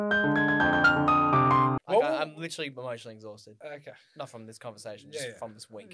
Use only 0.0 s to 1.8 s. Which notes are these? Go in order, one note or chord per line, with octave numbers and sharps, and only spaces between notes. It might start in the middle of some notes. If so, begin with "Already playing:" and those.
Already playing: G#3
G6
D3
G#6
G#6
F2 G6
G6
F6
D3
D#6
C3 D6
C6